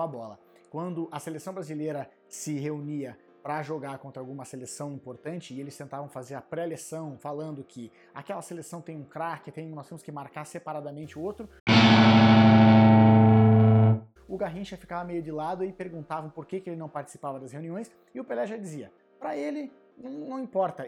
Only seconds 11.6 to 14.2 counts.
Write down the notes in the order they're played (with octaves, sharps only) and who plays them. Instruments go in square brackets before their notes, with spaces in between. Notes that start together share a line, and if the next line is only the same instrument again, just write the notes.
[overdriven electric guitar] A2 A#3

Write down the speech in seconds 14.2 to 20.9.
o Garrincha ficava meio de lado e perguntavam por que, que ele não participava das reuniões e o Pelé já dizia, para ele não importa,